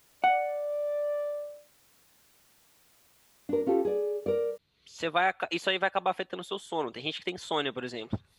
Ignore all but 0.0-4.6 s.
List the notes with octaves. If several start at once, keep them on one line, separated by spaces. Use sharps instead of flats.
D5 F#5
D4 A#4
C#4 F4 G4 A4
G#4 D5
A#4 D5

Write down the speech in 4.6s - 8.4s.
você vai, isso aí vai acabar afetando o seu sono. Tem gente que tem insônia, por exemplo.